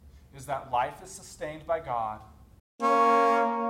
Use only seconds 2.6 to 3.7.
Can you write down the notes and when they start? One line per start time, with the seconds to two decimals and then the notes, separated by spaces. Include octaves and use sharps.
2.82 A#3 C#4